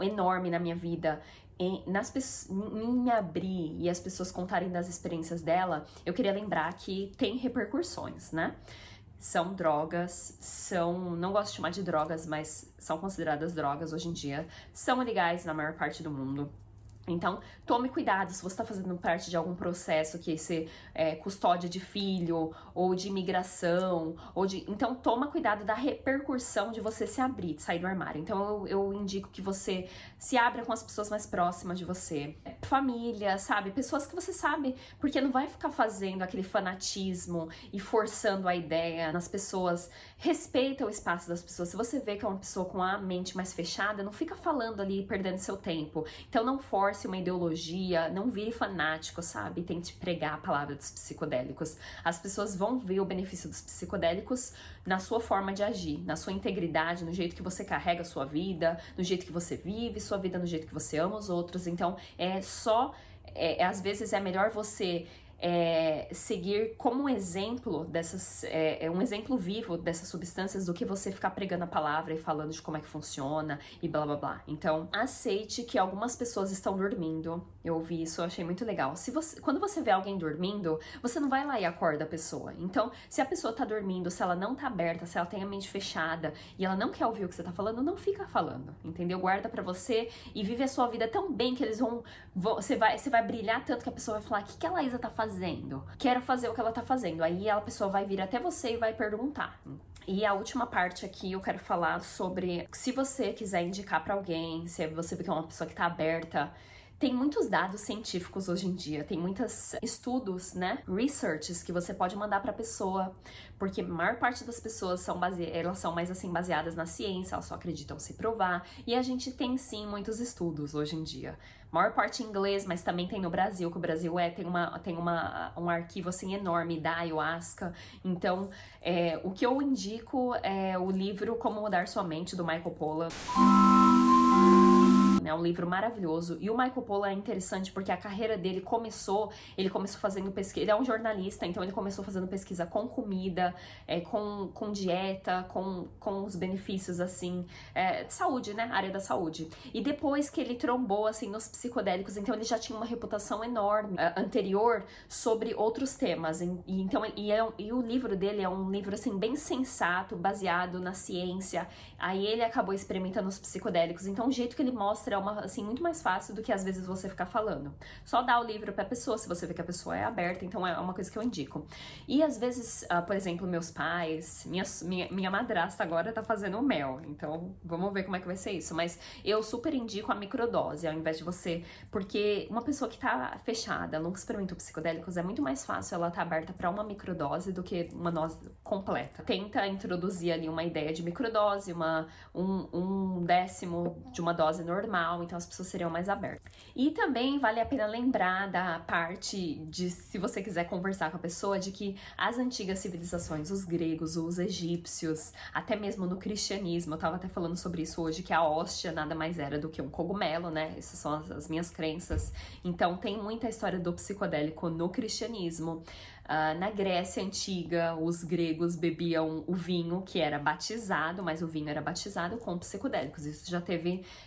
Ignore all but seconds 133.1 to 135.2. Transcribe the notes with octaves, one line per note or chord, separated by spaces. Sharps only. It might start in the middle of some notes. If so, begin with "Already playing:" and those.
B5
G3 B3 E4 C6
E6
E6
B3 E4
C6
G3 B3 F4
G3 C4 E4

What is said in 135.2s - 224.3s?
né? Um livro maravilhoso. E o Michael Pollan é interessante porque a carreira dele começou começou, ele começou fazendo pesquisa, ele é um jornalista, então ele começou fazendo pesquisa com comida, é, com, com dieta, com, com os benefícios, assim, é, de saúde, né, área da saúde. E depois que ele trombou, assim, nos psicodélicos, então ele já tinha uma reputação enorme uh, anterior sobre outros temas. E, e então, e, é, e o livro dele é um livro, assim, bem sensato, baseado na ciência. Aí ele acabou experimentando os psicodélicos, então o jeito que ele mostra é uma, assim, muito mais fácil do que às vezes você ficar falando. Só dá o livro pra pessoa, se você vê que a pessoa é aberta, então é uma coisa que eu indico. E às vezes, uh, por exemplo, meus pais, minha, minha, minha madrasta agora tá fazendo mel, então vamos ver como é que vai ser isso. Mas eu super indico a microdose, ao invés de você. Porque uma pessoa que tá fechada, nunca experimentou psicodélicos, é muito mais fácil ela tá aberta para uma microdose do que uma dose completa. Tenta introduzir ali uma ideia de microdose, uma, um, um décimo de uma dose normal, então as pessoas seriam mais abertas. E também vale a pena lembrar da parte de, se você quiser conversar com a pessoa, de que as antigas civilizações, os gregos, os egípcios, até mesmo no cristianismo, eu tava até falando sobre isso hoje, que a hóstia nada mais era do que um cogumelo, né? Essas são as, as minhas crenças. Então tem muita história do psicodélico no cristianismo. Uh, na Grécia Antiga, os gregos bebiam o vinho que era batizado, mas o vinho era batizado com psicodélicos. Isso já teve